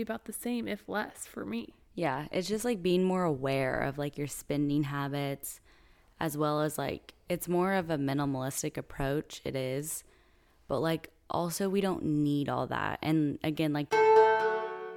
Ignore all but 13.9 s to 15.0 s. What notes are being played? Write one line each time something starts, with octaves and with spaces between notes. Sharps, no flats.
A2 A4
A3
F#3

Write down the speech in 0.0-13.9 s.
about the same, if less, for me. Yeah, it's just like being more aware of like your spending habits as well as like it's more of a minimalistic approach it is. But like also we don't need all that. And again, like